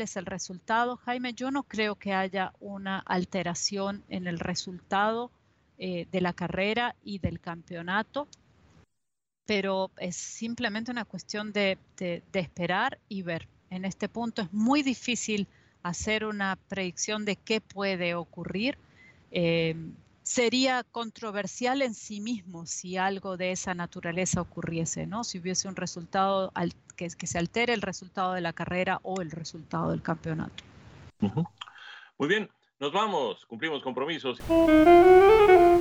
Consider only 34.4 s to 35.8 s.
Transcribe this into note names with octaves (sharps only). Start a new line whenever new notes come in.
E4
D#4
F4
F#4
G4
A4
G#4
F#4
F4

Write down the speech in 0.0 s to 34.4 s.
es el resultado. Jaime, yo no creo que haya una alteración en el resultado eh, de la carrera y del campeonato, pero es simplemente una cuestión de esperar y ver en este punto es muy difícil hacer una predicción de qué puede ocurrir. Eh, sería controversial en sí mismo si algo de esa naturaleza ocurriese, ¿no? Si hubiese un resultado que, que, se altere el resultado de la carrera o el resultado del campeonato. Muy bien, nos vamos, cumplimos compromisos